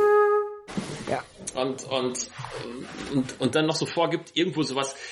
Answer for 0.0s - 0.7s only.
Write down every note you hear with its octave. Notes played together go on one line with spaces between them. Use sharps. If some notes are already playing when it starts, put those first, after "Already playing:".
Already playing: G#4